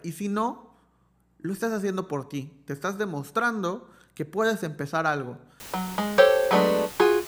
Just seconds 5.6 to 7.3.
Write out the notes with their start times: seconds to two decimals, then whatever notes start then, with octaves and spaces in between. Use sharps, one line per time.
5.74 F#3
5.98 G#3
6.18 G4 A4 C5 C#5
6.51 F#3 G#3 A3 B3 D4
7.00 F4 F#4 G#4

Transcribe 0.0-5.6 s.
Y si no, lo estás haciendo por ti. Te estás demostrando que puedes empezar algo